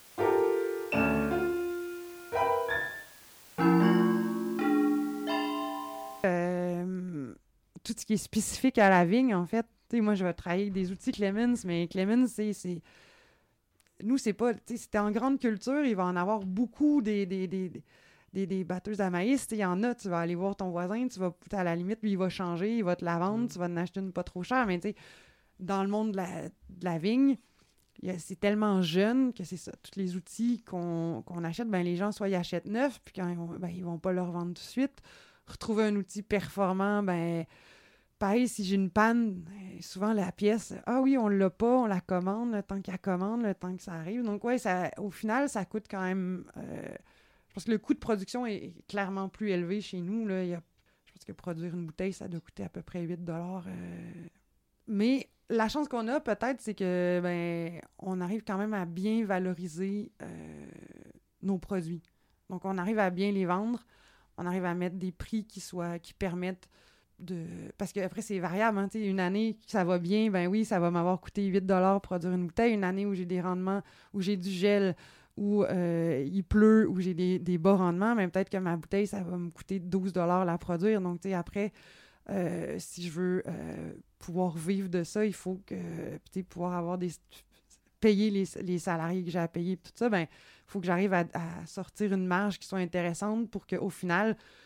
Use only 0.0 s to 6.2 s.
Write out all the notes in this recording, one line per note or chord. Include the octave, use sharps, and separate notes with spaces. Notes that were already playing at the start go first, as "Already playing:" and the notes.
F4 G4 A4 A#4
D2 C#4 A4 D5 E7
F4
A#4 B4 E5 G5 B5
G#6 A6
F3 C#4 E4 B5
A3 F4 C#6
D4 G#4
E5 G5 B5 C6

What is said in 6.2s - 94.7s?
Euh, tout ce qui est spécifique à la vigne, en fait. moi, je vais travailler avec des outils Clemens, mais Clemens, c'est. Nous, c'est pas. C'était en grande culture, il va en avoir beaucoup des, des, des, batteuses à maïs. Il y en a, tu vas aller voir ton voisin, tu vas, à la limite, lui, il va changer, il va te la vendre, mm. tu vas en acheter une pas trop chère, mais tu sais, dans le monde de la, de la vigne, c'est tellement jeune que c'est ça. Tous les outils qu'on achète, ben, les gens, soit ils achètent neuf, puis quand ils vont, ben, ils vont pas leur vendre tout de suite. Retrouver un outil performant, ben, pareil, si j'ai une panne, ben, souvent la pièce, ah oui, on l'a pas, on la commande, le temps qu'elle commande, le temps que ça arrive. Donc, ouais, ça, au final, ça coûte quand même. Euh, je pense que le coût de production est clairement plus élevé chez nous. Je pense que produire une bouteille, ça doit coûter à peu près 8 dollars. Euh. mais la chance qu'on a peut-être, c'est que ben on arrive quand même à bien valoriser euh, nos produits. Donc on arrive à bien les vendre, on arrive à mettre des prix qui soient qui permettent de parce qu'après c'est variable hein, une année ça va bien ben oui ça va m'avoir coûté 8 dollars produire une bouteille. Une année où j'ai des rendements où j'ai du gel où euh, il pleut où j'ai des, bas rendements mais peut-être que ma bouteille ça va me coûter 12 dollars la produire. Donc tu sais après euh, si je veux euh, pouvoir vivre de ça, il faut que peut-être pouvoir avoir des payer les, les salariés que j'ai à payer tout ça, ben faut que j'arrive à, sortir une marge qui soit intéressante pour qu'au final,